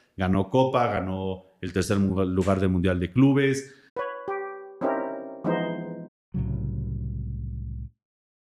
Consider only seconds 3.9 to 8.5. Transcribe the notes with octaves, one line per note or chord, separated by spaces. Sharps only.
B4 C#5
G4
C4 C#4 D#4 E4 G4 A#4
E3 F3 G#3 B3 D#4 C5
C2 A2 C#3 F#3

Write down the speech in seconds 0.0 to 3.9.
ganó Copa, ganó el tercer lugar del Mundial de Clubes.